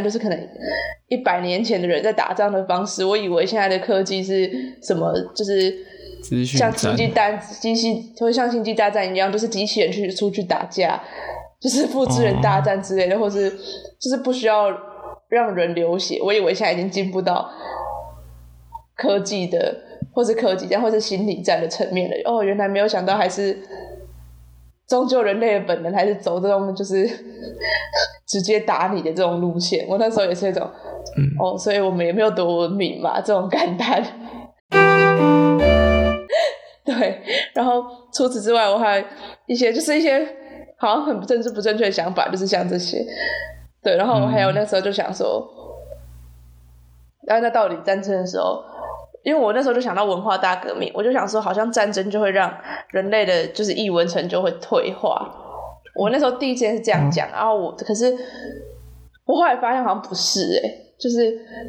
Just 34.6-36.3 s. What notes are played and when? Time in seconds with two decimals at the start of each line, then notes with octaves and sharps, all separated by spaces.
34.72 E3 G4
35.17 D4
35.60 D2 D5